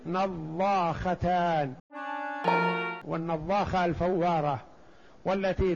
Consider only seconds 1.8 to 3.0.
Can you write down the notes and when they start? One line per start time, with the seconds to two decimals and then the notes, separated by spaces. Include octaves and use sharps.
1.93 C#4 D4
2.44 F3 A3 F#4 A#4 A#5